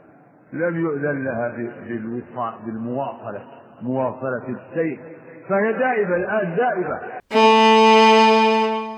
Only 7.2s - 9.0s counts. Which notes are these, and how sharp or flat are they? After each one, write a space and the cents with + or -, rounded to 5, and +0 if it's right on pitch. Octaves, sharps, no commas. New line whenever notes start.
A3 +10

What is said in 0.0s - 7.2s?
لم يؤذن لها بالمواصلة مواصلة السير. فهي دائبة الآن دائبة